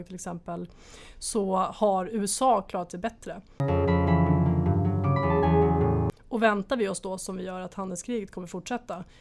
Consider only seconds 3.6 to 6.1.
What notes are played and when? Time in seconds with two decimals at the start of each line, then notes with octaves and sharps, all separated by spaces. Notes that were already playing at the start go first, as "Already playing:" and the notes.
Already playing: C#3 A#5
3.68 F2
3.87 F2 B5
4.07 E3 B5
4.26 D3
4.46 A#3
4.66 G2
4.85 F#3
5.04 C#3 D6
5.16 B5
5.23 E2
5.30 A5
5.43 E2 G#5
5.62 F#3
5.81 A2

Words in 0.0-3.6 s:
till exempel, så har USA klarat sig bättre.